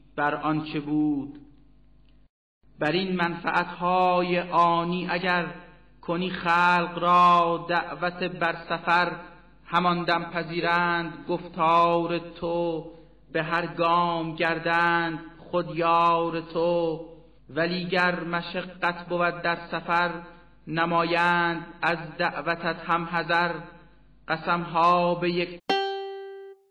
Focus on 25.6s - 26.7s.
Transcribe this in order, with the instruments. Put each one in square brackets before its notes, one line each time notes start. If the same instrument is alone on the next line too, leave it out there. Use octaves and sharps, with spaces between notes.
[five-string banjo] G4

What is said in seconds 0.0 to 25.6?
بر آنچه بود. بر این منفعتهای آنی اگر کنی خلق را دعوت بر سفر همان دم پذیرند گفتار تو. به هر گام گردند خود یار تو ولی گر مشقت بود در سفر نمایند از دعوتت هم حذر. قسمها به یک